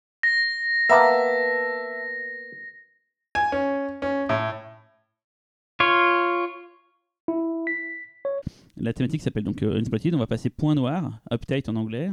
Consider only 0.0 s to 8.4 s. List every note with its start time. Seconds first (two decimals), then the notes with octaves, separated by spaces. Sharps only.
0.23 A#6
0.89 A#3 B3 B4 E5 A5
3.35 G#5
3.52 C#4
4.02 C#4
4.29 A2
5.80 F4 C#5
7.28 E4
7.67 B6
8.25 C#5